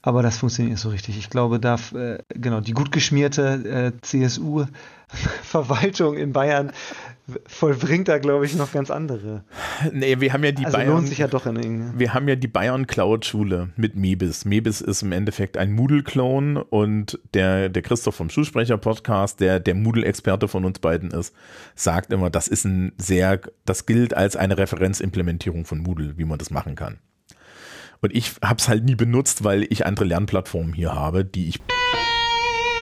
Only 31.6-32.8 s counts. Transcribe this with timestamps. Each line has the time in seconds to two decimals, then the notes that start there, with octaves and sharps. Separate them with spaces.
31.70 B4
31.94 A#4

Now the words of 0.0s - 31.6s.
aber das funktioniert nicht so richtig. Ich glaube, da, äh, genau, die gut geschmierte äh, CSU-Verwaltung in Bayern vollbringt da, glaube ich, noch ganz andere. Nee, wir haben ja die also Bayern. Lohnt sich ja doch in. Wir haben ja die Bayern Cloud Schule mit Mebis. Mebis ist im Endeffekt ein Moodle-Clone und der, der Christoph vom Schulsprecher-Podcast, der der Moodle-Experte von uns beiden ist, sagt immer, das ist ein sehr, das gilt als eine Referenzimplementierung von Moodle, wie man das machen kann. Und ich habe es halt nie benutzt, weil ich andere Lernplattformen hier habe, die ich